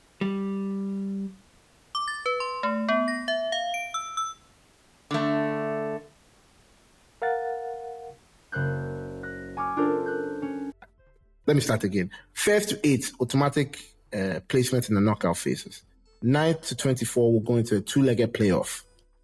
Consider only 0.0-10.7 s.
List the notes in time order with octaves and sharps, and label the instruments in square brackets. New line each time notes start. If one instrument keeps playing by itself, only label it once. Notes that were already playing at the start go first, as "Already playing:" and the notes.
[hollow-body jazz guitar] G3
[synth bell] D6
A6
B4
C6
A3
B3
A#6
E5
F5
D7
E6
E6
[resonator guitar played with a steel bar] D3 A3
[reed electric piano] A#4 F5 F#5 A6
[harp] F#1 C5 F#6 G6
F#6 A#6
G#5 C#6 D6 F6
C#4 D4 F4 A4 A#4 C5
F#6 G6
C#4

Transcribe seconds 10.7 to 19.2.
Let me start again. First to eight, automatic uh, placement in the knockout phases. 9 to 24 will go into a two legged playoff.